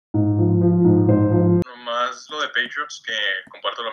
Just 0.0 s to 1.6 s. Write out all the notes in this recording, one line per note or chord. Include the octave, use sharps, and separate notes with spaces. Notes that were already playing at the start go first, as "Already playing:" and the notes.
G#2
F3
F3
G#2
G#2 C5
F3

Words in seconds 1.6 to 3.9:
nomás lo de Patriots, que comparto lo